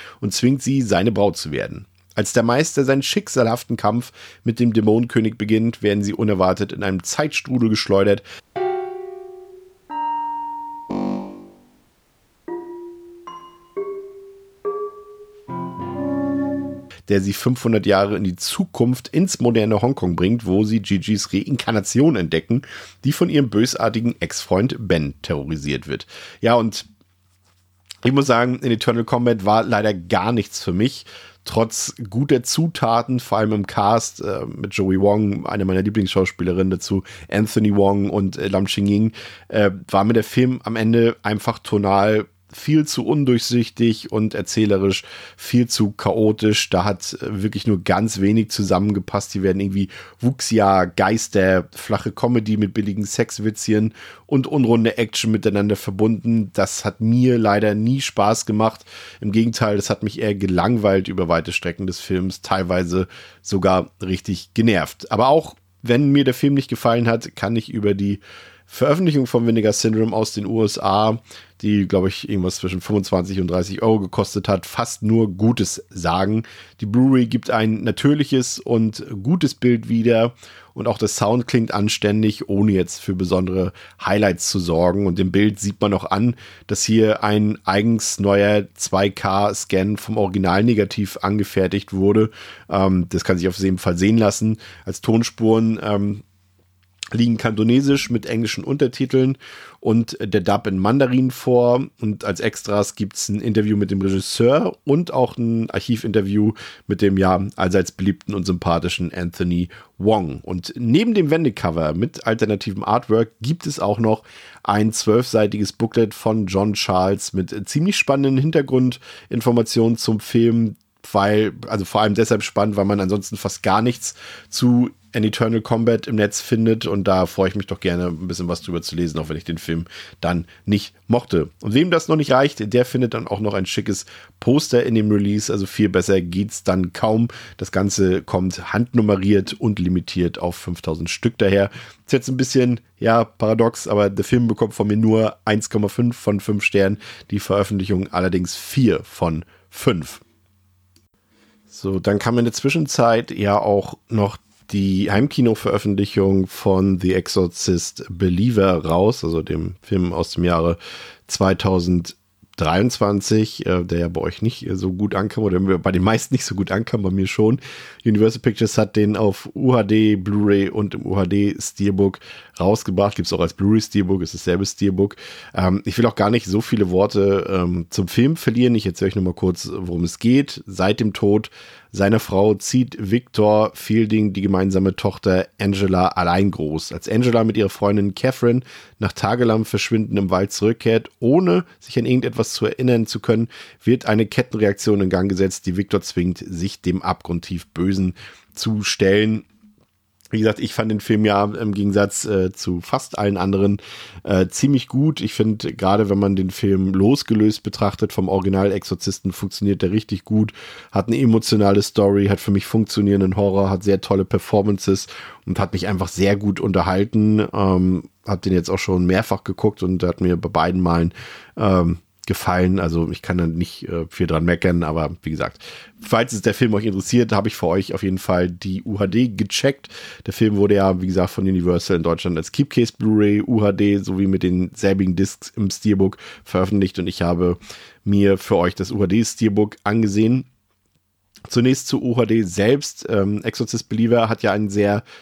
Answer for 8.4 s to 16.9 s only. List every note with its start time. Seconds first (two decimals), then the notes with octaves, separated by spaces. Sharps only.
8.56 F#4 G4 F5
9.90 D4 A#5
10.89 G1
12.48 F4
13.27 C6
13.77 G4
14.65 G#4
15.48 C3 F3 B5
15.78 G2 C3 F4
15.94 C#4 D5